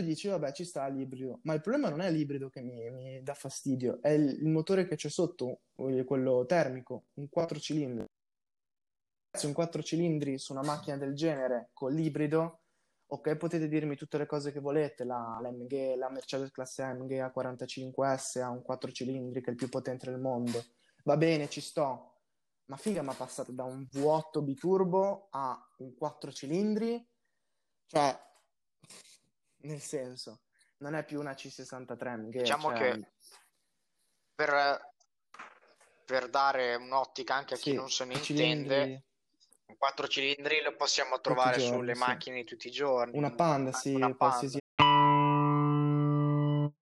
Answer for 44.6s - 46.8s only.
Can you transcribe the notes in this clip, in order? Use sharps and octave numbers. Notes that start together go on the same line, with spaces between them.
D3 B5